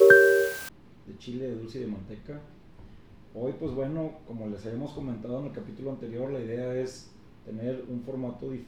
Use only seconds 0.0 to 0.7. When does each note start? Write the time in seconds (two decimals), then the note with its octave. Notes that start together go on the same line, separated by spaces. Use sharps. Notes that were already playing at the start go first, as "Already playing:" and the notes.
Already playing: G4 A#4 C#5
0.10 G6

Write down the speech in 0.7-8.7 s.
de Chile de Dulce y de Manteca. Hoy, pues bueno, como les habíamos comentado en el capítulo anterior, la idea es tener un formato